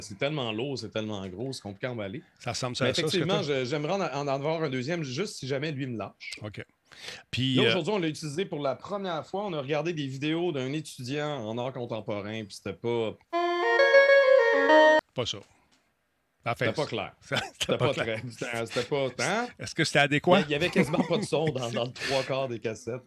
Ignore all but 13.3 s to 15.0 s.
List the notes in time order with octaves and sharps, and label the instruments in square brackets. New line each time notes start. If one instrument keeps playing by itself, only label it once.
[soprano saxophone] F4
A#4
C#5
C#5
C#5
C5
A#4
C#4
D#4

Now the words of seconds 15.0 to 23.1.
pas ça. Enfin, c'était pas clair. C'était pas clair. très. C'était pas. Hein? Est-ce que c'était adéquat? Il y avait quasiment pas de son dans, dans le trois quarts des cassettes.